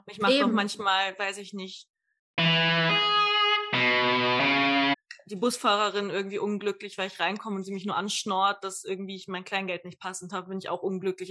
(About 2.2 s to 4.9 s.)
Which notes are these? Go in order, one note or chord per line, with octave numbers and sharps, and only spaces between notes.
E3
G#4
B2
C#3